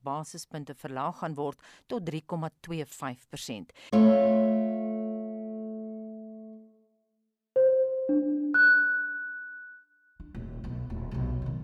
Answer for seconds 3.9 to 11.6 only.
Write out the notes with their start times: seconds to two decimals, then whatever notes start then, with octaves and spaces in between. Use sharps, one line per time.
3.92 A3 F4 C#5
7.56 C5
8.09 D4
8.54 F#6
10.20 D4
10.35 D#1
10.64 B1 B3
10.90 D#1
11.11 B1 C3
11.42 A#2 D#3